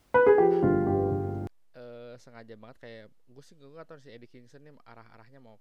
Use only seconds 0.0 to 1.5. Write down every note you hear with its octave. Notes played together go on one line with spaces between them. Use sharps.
B4
G#4
F3 G4
G1 F4
G2 G4
G1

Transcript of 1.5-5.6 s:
uh, sengaja banget kayak gue sih gue gak tau si Eddie Kingston nih arah-arahnya mau